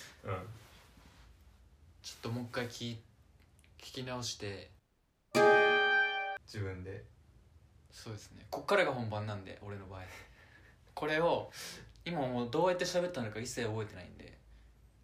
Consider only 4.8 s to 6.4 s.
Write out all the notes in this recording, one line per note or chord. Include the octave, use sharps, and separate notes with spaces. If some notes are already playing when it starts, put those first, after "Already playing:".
G#4 D5 D#5 G5 D6